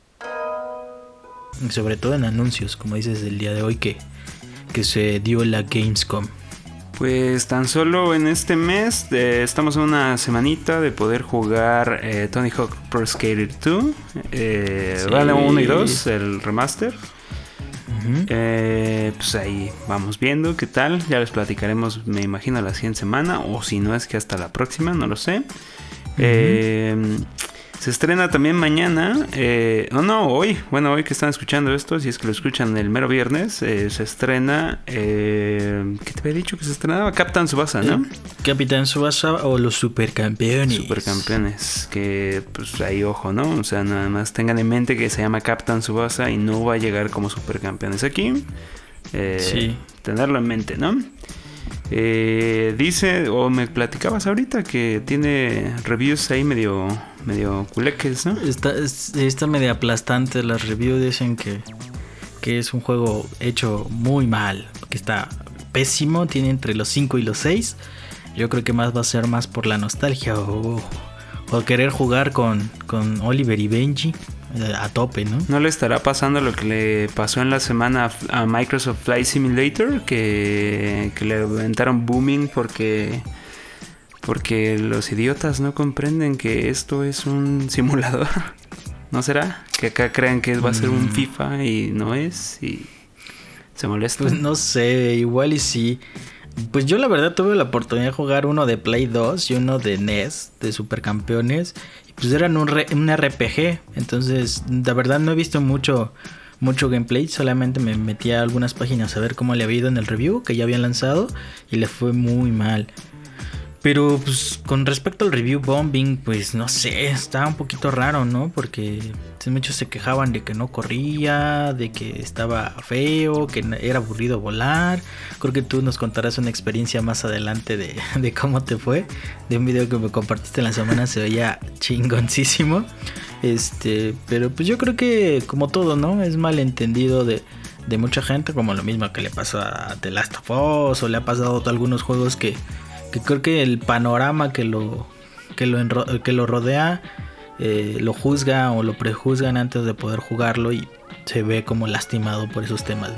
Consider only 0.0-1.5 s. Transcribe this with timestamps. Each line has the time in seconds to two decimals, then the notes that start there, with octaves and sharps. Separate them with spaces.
0.21 A#3 B3 D#5 B5
1.24 B4